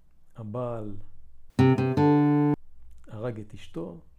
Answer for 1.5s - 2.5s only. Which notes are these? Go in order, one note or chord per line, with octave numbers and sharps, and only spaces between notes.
C3
C3
D3